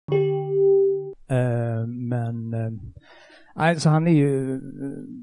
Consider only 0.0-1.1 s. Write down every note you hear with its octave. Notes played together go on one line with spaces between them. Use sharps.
D3 G4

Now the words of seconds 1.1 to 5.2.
Eh, men, nej, så han är ju,